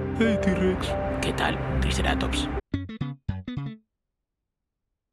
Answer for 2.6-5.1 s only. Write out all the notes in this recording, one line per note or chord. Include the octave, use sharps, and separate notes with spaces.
F#2 C#4
A3
C#3 B3
F#2
B3
C#3
A3